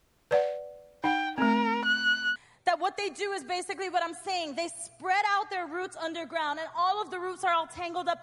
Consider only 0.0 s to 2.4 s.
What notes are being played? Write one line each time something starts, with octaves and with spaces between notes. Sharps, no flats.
B4 D5 F#5
D#4 F#5 G5
A3 C4 A#4
F#6